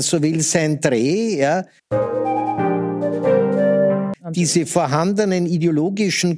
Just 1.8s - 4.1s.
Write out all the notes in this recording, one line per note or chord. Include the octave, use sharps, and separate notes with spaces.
A#2 G#3 D#4 C5
A#4
C5
G5
G#5
G5
A#2 F3 G#3 D4 G4 G5
D5
A#4
D3 G3 C4 G4 A#4 C5
C5
D5
C3 G3 C4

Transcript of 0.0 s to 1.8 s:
so will, sein Dreh, ja,